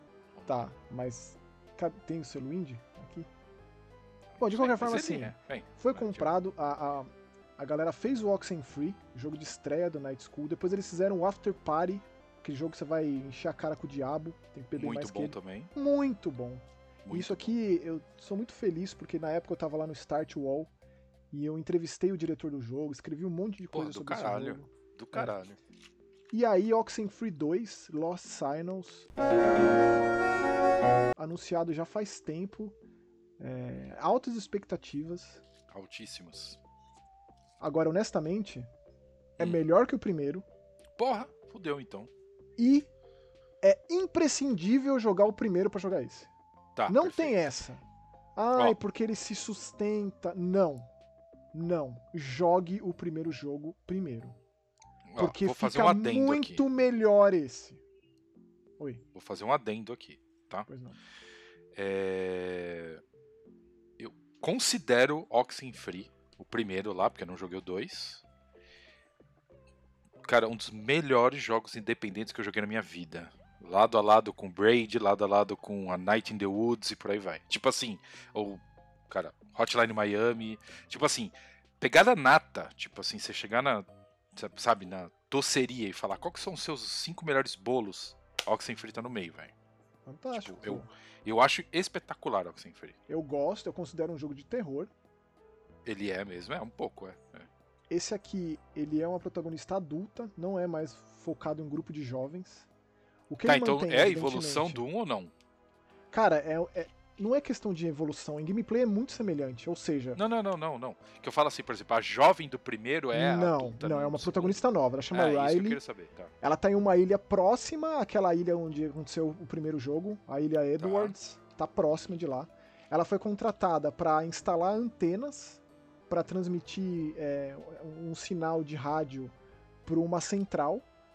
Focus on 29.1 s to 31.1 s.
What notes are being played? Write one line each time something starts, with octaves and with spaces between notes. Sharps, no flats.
B2 C#4
A#2
A#4
G#2
A#2 C#4
A#4
A#4
F#4
C#4
F#4
B2 F#4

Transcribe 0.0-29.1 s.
Tá, mas tem o selo indie aqui? Bom, de qualquer forma, assim, é. Bem, foi comprado, a, a, a galera fez o Oxenfree, jogo de estreia do Night School, depois eles fizeram o After Party, aquele jogo que você vai encher a cara com o diabo, tem que beber Muito mais bom que ele. também. Muito bom. Muito Isso aqui bom. eu sou muito feliz porque na época eu tava lá no Start Wall e eu entrevistei o diretor do jogo, escrevi um monte de coisa sobre caralho, esse jogo. Do caralho. É. E aí Oxenfree 2, Lost Signals,